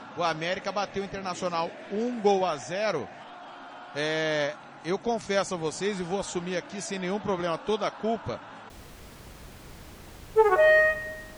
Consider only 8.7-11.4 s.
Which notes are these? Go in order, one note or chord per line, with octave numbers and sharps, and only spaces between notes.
A4
G#4
F#4
D#5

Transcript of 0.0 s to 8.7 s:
o América bateu o Internacional um gol a zero. É, eu confesso a vocês e vou assumir aqui sem nenhum problema toda a culpa